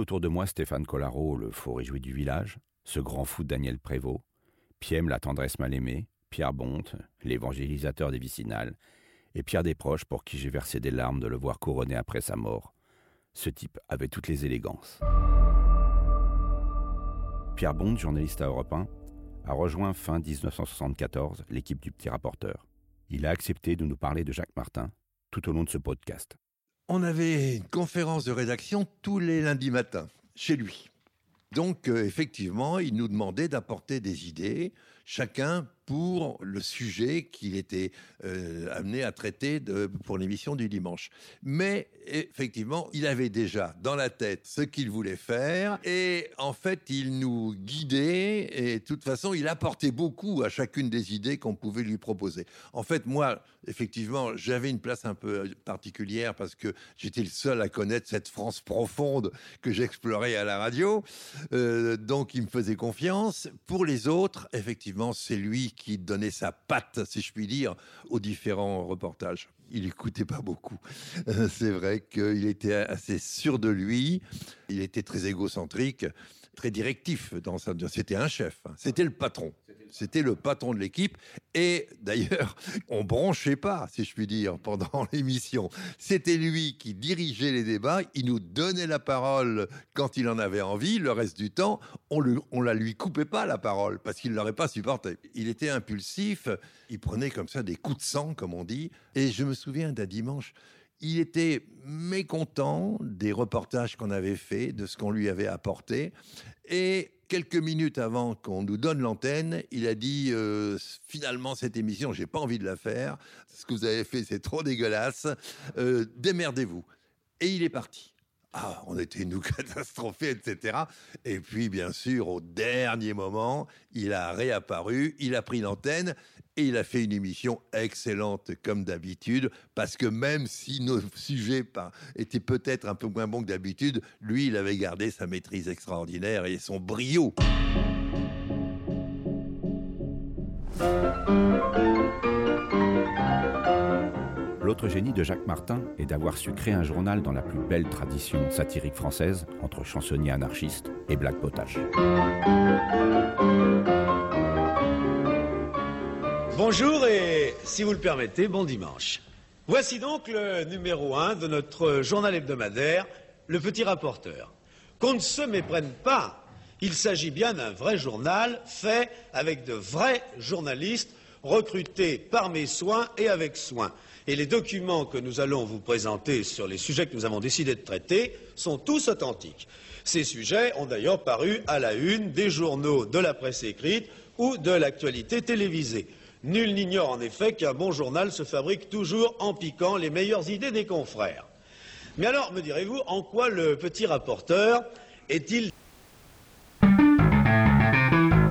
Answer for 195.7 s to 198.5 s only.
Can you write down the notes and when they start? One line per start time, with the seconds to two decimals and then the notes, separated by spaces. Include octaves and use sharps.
196.83 G3
196.99 D4
197.18 G#1
197.31 C#2
197.45 A2
197.65 C#2
197.80 A2
197.92 C3
198.12 E3
198.31 G#1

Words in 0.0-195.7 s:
autour de moi Stéphane Collaro, le faux réjoui du village, ce grand fou Daniel Prévost, Piem la tendresse mal aimée, Pierre Bonte, l'évangélisateur des vicinales, et Pierre Desproges pour qui j'ai versé des larmes de le voir couronné après sa mort. Ce type avait toutes les élégances. Pierre Bonte, journaliste à Europe 1, a rejoint fin 1974 l'équipe du petit rapporteur. Il a accepté de nous parler de Jacques Martin tout au long de ce podcast. On avait une conférence de rédaction tous les lundis matins, chez lui. Donc, euh, effectivement, il nous demandait d'apporter des idées, chacun pour le sujet qu'il était euh, amené à traiter pour l'émission du dimanche. Mais effectivement, il avait déjà dans la tête ce qu'il voulait faire et en fait, il nous guidait et de toute façon, il apportait beaucoup à chacune des idées qu'on pouvait lui proposer. En fait, moi, effectivement, j'avais une place un peu particulière parce que j'étais le seul à connaître cette France profonde que j'explorais à la radio. Euh, donc, il me faisait confiance. Pour les autres, effectivement, c'est lui qui donnait sa patte, si je puis dire, aux différents reportages. Il écoutait pas beaucoup. Euh, c'est vrai qu'il était assez sûr de lui. Il était très égocentrique très directif dans sa... C'était un chef, hein. c'était le patron. C'était le patron de l'équipe. Et d'ailleurs, on bronchait pas, si je puis dire, pendant l'émission. C'était lui qui dirigeait les débats. Il nous donnait la parole quand il en avait envie. Le reste du temps, on, ne on la lui coupait pas la parole parce qu'il l'aurait pas supporté. Il était impulsif. Il prenait comme ça des coups de sang, comme on dit. Et je me souviens d'un dimanche, il était mécontent des reportages qu'on avait faits, de ce qu'on lui avait apporté. Et quelques minutes avant qu'on nous donne l'antenne, il a dit euh, finalement cette émission, j'ai pas envie de la faire. Ce que vous avez fait, c'est trop dégueulasse. Euh, démerdez-vous. Et il est parti. Ah, on était nous catastrophés, etc. Et puis, bien sûr, au dernier moment, il a réapparu, il a pris l'antenne et il a fait une émission excellente comme d'habitude, parce que même si nos sujets étaient peut-être un peu moins bons que d'habitude, lui, il avait gardé sa maîtrise extraordinaire et son brio. L'autre génie de Jacques Martin est d'avoir su créer un journal dans la plus belle tradition satirique française, entre chansonniers anarchistes et black potache. Bonjour et, si vous le permettez, bon dimanche. Voici donc le numéro 1 de notre journal hebdomadaire, Le Petit Rapporteur. Qu'on ne se méprenne pas, il s'agit bien d'un vrai journal fait avec de vrais journalistes recrutés par mes soins et avec soin. Et les documents que nous allons vous présenter sur les sujets que nous avons décidé de traiter sont tous authentiques. Ces sujets ont d'ailleurs paru à la une des journaux de la presse écrite ou de l'actualité télévisée. Nul n'ignore en effet qu'un bon journal se fabrique toujours en piquant les meilleures idées des confrères. Mais alors, me direz-vous, en quoi le petit rapporteur est-il